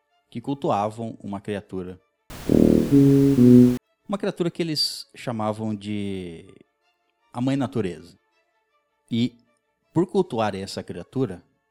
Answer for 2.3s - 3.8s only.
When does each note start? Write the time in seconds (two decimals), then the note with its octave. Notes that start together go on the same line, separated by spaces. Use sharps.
2.48 D#1
2.92 C#3
3.37 B2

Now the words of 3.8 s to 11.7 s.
Uma criatura que eles chamavam de a Mãe Natureza. E por cultuar essa criatura,